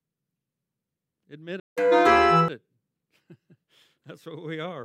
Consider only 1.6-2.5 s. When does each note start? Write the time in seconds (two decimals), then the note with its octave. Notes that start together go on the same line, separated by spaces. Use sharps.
1.78 G2 B4
1.91 D#4 F4
2.05 D#2 G4 G#4 B5 E6
2.30 E3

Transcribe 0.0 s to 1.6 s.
Admit